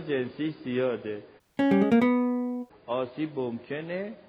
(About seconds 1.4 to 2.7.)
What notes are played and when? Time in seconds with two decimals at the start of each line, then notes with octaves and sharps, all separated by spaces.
1.59 C#4
1.71 G3
1.81 G#3
1.92 A#3
2.02 B3